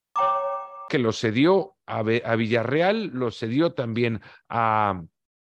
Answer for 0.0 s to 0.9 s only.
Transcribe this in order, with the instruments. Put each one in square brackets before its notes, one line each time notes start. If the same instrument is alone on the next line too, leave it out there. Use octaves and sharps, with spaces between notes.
[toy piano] C#5 G5 A#5 D6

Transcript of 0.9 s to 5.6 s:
que lo cedió a, Villarreal, lo cedió también a,